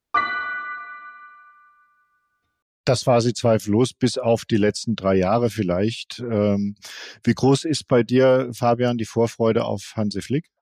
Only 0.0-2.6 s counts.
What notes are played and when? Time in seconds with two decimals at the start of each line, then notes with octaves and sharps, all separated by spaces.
0.14 D6 F#6 B6